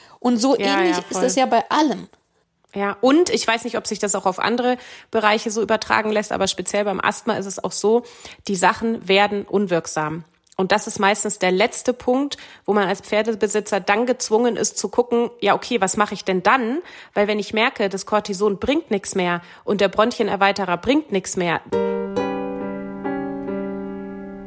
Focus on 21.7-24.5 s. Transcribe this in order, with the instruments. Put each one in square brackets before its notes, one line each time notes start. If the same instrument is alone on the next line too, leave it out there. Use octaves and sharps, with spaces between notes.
[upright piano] G3 [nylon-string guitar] A#4
[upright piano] C#4 G4 [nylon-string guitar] B4
[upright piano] G3
C#4 G4
G3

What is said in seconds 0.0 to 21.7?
Und so ja, ähnlich ist das ja bei allem. Ja, und ich weiß nicht, ob sich das auch auf andere Bereiche so übertragen lässt, aber speziell beim Asthma ist es auch so, die Sachen werden unwirksam. Und das ist meistens der letzte Punkt, wo man als Pferdebesitzer dann gezwungen ist zu gucken, ja, okay, was mache ich denn dann? Weil wenn ich merke, das Cortison bringt nichts mehr und der Bronchienerweiterer bringt nichts mehr,